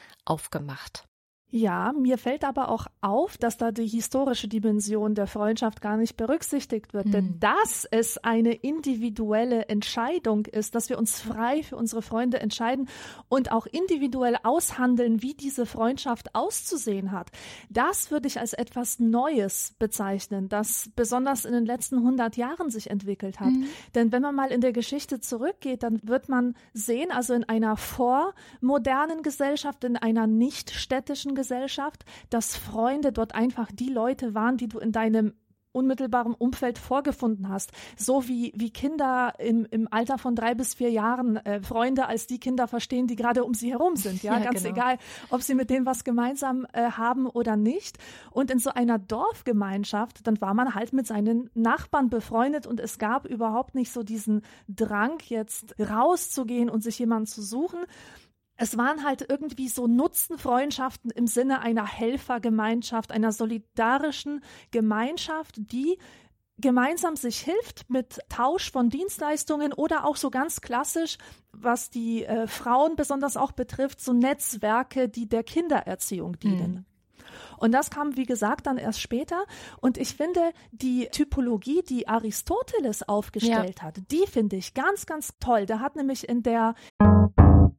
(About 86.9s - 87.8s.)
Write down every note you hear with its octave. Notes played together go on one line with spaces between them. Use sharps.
F#2 G#3
A1 E2 G2 C#3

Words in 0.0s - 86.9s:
aufgemacht. Ja, mir fällt aber auch auf, dass da die historische Dimension der Freundschaft gar nicht berücksichtigt wird. Hm. Denn dass es eine individuelle Entscheidung ist, dass wir uns frei für unsere Freunde entscheiden und auch individuell aushandeln, wie diese Freundschaft auszusehen hat, das würde ich als etwas Neues bezeichnen, das besonders in den letzten 100 Jahren sich entwickelt hat. Hm. Denn wenn man mal in der Geschichte zurückgeht, dann wird man sehen, also in einer vormodernen Gesellschaft, in einer nicht städtischen Gesellschaft, dass Freunde dort einfach die Leute waren, die du in deinem unmittelbaren Umfeld vorgefunden hast. So wie, wie Kinder im, im Alter von drei bis vier Jahren äh, Freunde als die Kinder verstehen, die gerade um sie herum sind. Ja, ja ganz genau. egal, ob sie mit denen was gemeinsam äh, haben oder nicht. Und in so einer Dorfgemeinschaft, dann war man halt mit seinen Nachbarn befreundet und es gab überhaupt nicht so diesen Drang, jetzt rauszugehen und sich jemanden zu suchen es waren halt irgendwie so Nutzenfreundschaften im Sinne einer Helfergemeinschaft, einer solidarischen Gemeinschaft, die gemeinsam sich hilft mit Tausch von Dienstleistungen oder auch so ganz klassisch, was die äh, Frauen besonders auch betrifft, so Netzwerke, die der Kindererziehung dienen. Mhm. Und das kam, wie gesagt, dann erst später. Und ich finde, die Typologie, die Aristoteles aufgestellt ja. hat, die finde ich ganz, ganz toll. Der hat nämlich in der